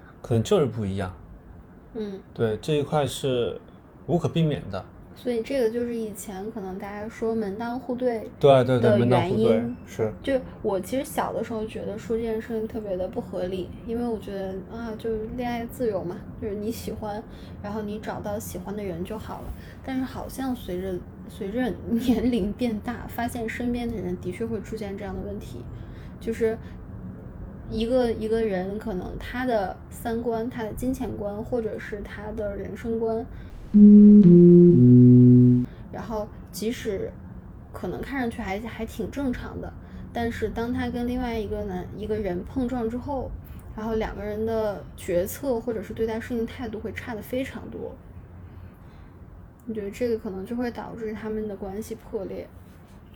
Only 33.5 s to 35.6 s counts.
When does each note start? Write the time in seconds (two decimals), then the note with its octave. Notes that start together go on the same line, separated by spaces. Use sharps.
33.75 G#3
34.24 F3
34.74 B2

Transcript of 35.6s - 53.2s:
然后即使可能看上去还还挺正常的，但是当他跟另外一个男一个人碰撞之后，然后两个人的决策或者是对待事情态度会差的非常多。我觉得这个可能就会导致他们的关系破裂，